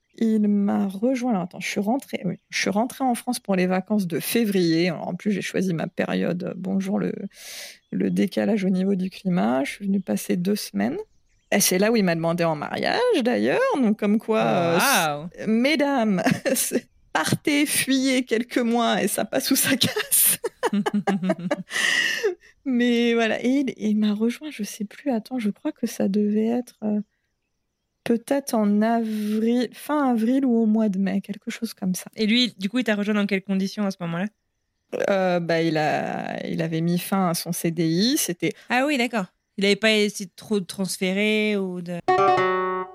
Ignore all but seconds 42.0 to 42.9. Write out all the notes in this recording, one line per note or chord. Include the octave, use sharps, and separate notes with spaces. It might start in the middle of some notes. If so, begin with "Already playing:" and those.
F#4
G3
F#4
F#3